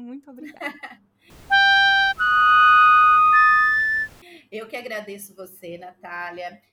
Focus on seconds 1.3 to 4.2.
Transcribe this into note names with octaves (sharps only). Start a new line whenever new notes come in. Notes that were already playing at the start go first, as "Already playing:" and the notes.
G5
D#6 F#6
A6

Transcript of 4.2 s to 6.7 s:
Eu que agradeço você, Natália.